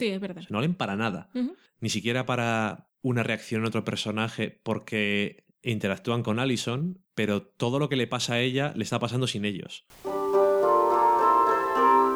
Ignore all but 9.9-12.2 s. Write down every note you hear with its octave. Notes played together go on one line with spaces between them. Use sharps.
G3 D4 G4
G3 D4 G4
A#3 F4 A4
A#3 F4 A4
E4 A4 C5
E4 A4 C5
C4 G4 A#4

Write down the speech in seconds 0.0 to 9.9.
Sí, es verdad. O sea, no valen para nada. Ni siquiera para una reacción en otro personaje, porque interactúan con Allison, pero todo lo que le pasa a ella le está pasando sin ellos.